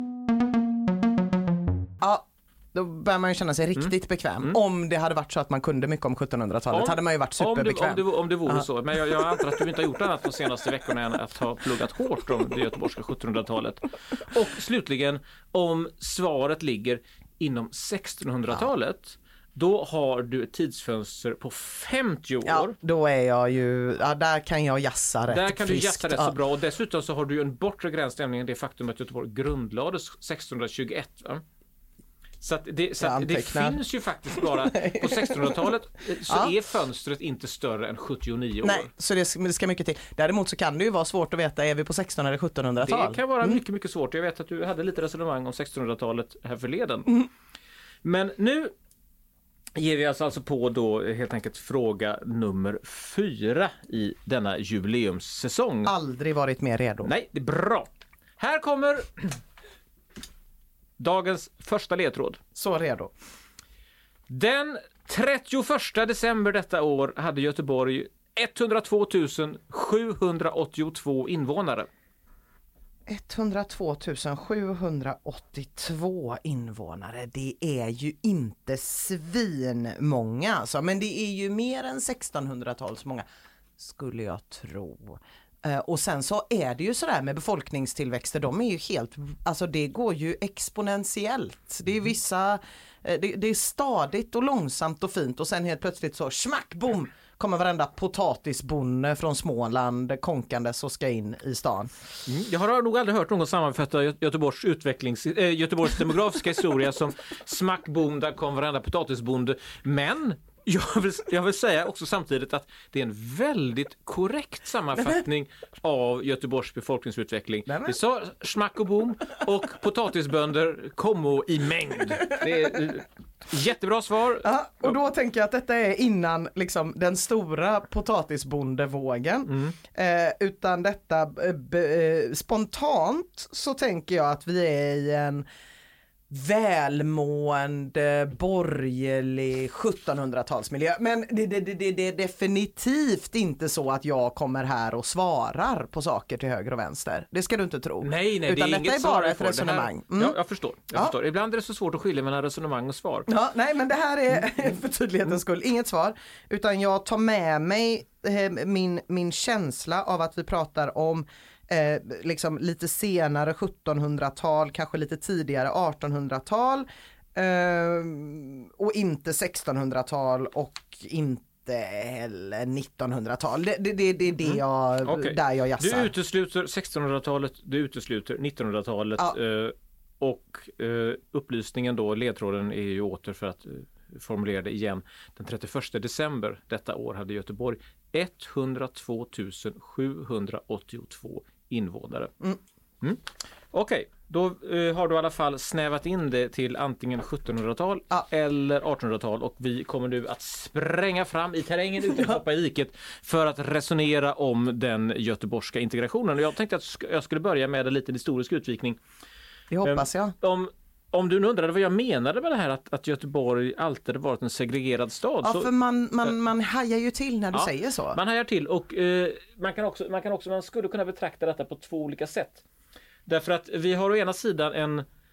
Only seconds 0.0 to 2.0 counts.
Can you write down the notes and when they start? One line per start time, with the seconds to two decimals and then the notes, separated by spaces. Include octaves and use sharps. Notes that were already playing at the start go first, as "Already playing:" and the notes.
Already playing: B3
0.28 A#3
0.40 B3
0.54 A#3
0.88 F#3
1.03 A#3
1.18 F#3
1.33 F#3
1.47 F3
1.67 F#2